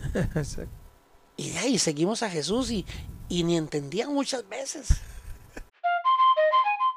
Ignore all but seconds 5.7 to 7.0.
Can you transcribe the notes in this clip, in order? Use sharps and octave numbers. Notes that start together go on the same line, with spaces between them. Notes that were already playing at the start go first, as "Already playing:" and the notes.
F5
C6
C6
D#5
C6
G#5
C6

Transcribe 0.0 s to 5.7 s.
Y de ahí seguimos a Jesús y, ni entendían muchas veces.